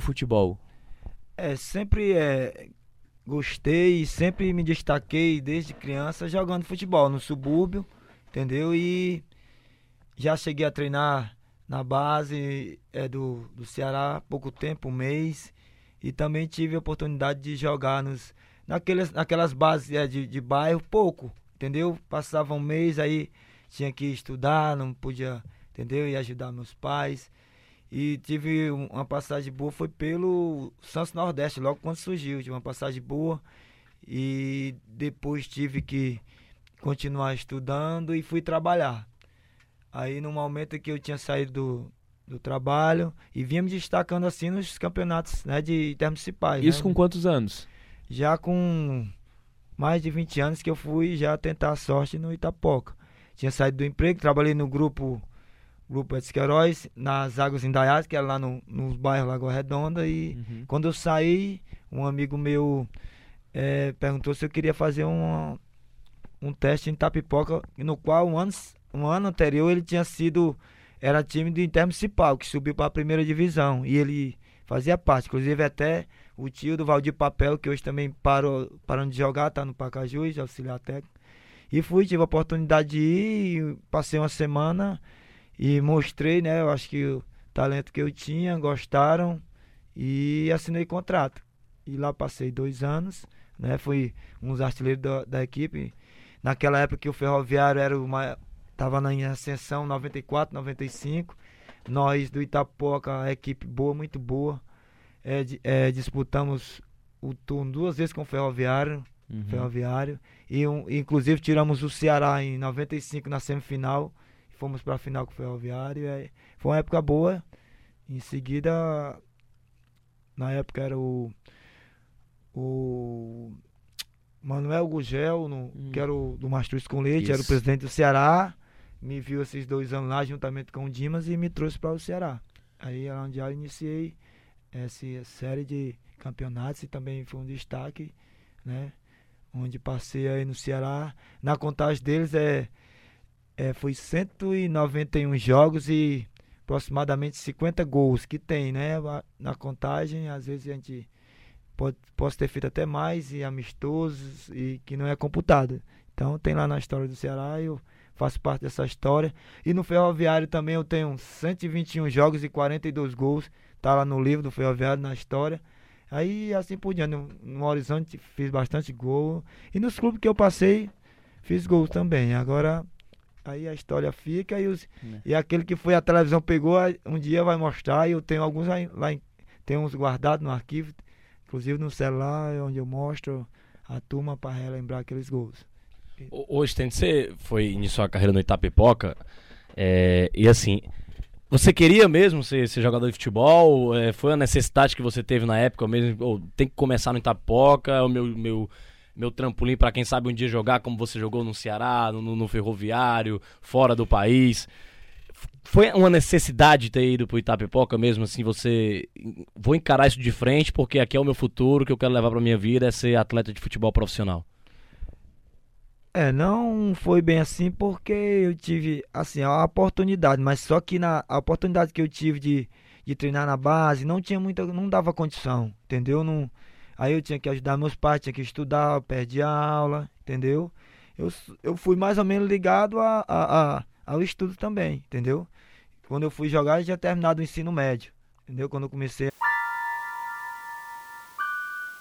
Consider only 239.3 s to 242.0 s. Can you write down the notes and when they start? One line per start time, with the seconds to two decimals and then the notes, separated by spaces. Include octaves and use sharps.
239.41 A#5 B5 D6 F6 A6 B6
241.39 D6 F#6 G6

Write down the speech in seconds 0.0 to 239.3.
o futebol. É, sempre é, gostei, sempre me destaquei desde criança jogando futebol no subúrbio, entendeu? E já cheguei a treinar na base é, do, do Ceará pouco tempo, um mês. E também tive a oportunidade de jogar nos, naquelas, naquelas bases é, de, de bairro, pouco, entendeu? Passava um mês, aí tinha que estudar, não podia, entendeu? E ajudar meus pais. E tive uma passagem boa, foi pelo Santos Nordeste, logo quando surgiu. Tive uma passagem boa e depois tive que continuar estudando e fui trabalhar. Aí no momento que eu tinha saído do, do trabalho e vinha me destacando assim nos campeonatos né, de intermunicipais. Isso né? com quantos anos? Já com mais de 20 anos que eu fui já tentar a sorte no Itapoca. Tinha saído do emprego, trabalhei no grupo Grupo Edson nas Águas Indaiás, que era lá no, nos bairros Lagoa Redonda. E uhum. quando eu saí, um amigo meu é, perguntou se eu queria fazer um, um teste em Tapipoca, no qual um ano um ano anterior ele tinha sido era time do Intermunicipal, que subiu para a primeira divisão. E ele fazia parte, inclusive até o tio do Valdir Papel, que hoje também parou parando de jogar, tá no Pacajus, auxiliar técnico. E fui, tive a oportunidade de ir, passei uma semana e mostrei, né? Eu acho que o talento que eu tinha, gostaram e assinei contrato. E lá passei dois anos, né? Fui um dos artilheiros da, da equipe. Naquela época que o Ferroviário era o maior, Tava na ascensão 94, 95. Nós do Itapoca, equipe boa, muito boa. É, é, disputamos o turno duas vezes com o Ferroviário. Uhum. Ferroviário. E um, inclusive tiramos o Ceará em 95 na semifinal. Fomos para a final com o Ferroviário. É, foi uma época boa. Em seguida, na época era o. O Manuel Gugel, no, hum. que era o do Mastruz com Leite, Isso. era o presidente do Ceará me viu esses dois anos lá juntamente com o Dimas e me trouxe para o Ceará. Aí é onde eu iniciei essa série de campeonatos e também foi um destaque, né? Onde passei aí no Ceará. Na contagem deles é, é foi 191 jogos e aproximadamente 50 gols que tem, né? Na contagem, às vezes a gente pode posso ter feito até mais e amistosos e que não é computado. Então tem lá na história do Ceará eu faço parte dessa história. E no Ferroviário também eu tenho 121 jogos e 42 gols. Tá lá no livro do Ferroviário, na história. Aí assim por diante, no, no Horizonte fiz bastante gol. E nos clubes que eu passei, fiz gols também. Agora, aí a história fica e, os, é. e aquele que foi a televisão pegou, um dia vai mostrar. E eu tenho alguns lá, lá em, tenho uns guardados no arquivo, inclusive no celular, onde eu mostro a turma para relembrar aqueles gols. Hoje, você foi iniciou a carreira no Itapipoca, é, e assim, você queria mesmo ser, ser jogador de futebol? É, foi a necessidade que você teve na época mesmo? Ou tem que começar no Itapipoca? É o meu, meu, meu trampolim para quem sabe um dia jogar como você jogou no Ceará, no, no Ferroviário, fora do país? Foi uma necessidade ter ido pro Itapipoca mesmo, assim, você... Vou encarar isso de frente porque aqui é o meu futuro, que eu quero levar pra minha vida é ser atleta de futebol profissional. É, não foi bem assim porque eu tive, assim, a oportunidade, mas só que na a oportunidade que eu tive de, de treinar na base não tinha muita, não dava condição, entendeu? Não, aí eu tinha que ajudar meus pais, tinha que estudar, eu perdi a aula, entendeu? Eu, eu fui mais ou menos ligado a, a, a- ao estudo também, entendeu? Quando eu fui jogar, eu já terminado o ensino médio, entendeu? Quando eu comecei